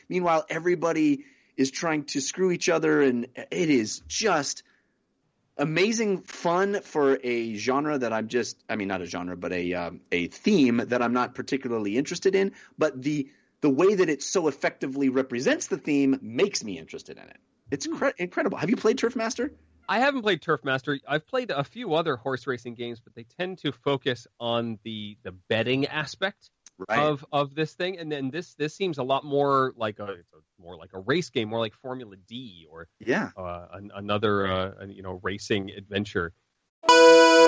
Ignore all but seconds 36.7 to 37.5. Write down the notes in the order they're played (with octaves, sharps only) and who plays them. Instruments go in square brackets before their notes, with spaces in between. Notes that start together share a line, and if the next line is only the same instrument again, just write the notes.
[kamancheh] E4 [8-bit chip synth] B4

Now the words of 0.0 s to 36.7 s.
Meanwhile, everybody is trying to screw each other and it is just amazing fun for a genre that I'm just, I mean, not a genre, but a, um, a theme that I'm not particularly interested in. But the, the way that it so effectively represents the theme makes me interested in it. It's cre- incredible. Have you played Turf Master? I haven't played Turf Master. I've played a few other horse racing games, but they tend to focus on the the betting aspect Right. of of this thing. And then this this seems a lot more like a, it's a more like a race game, more like Formula D or Yeah. uh, an, another uh, you know racing adventure.